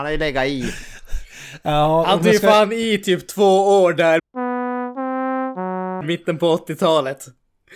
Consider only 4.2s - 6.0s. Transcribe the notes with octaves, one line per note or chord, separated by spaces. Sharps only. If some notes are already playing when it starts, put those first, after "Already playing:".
B3
C4
F#3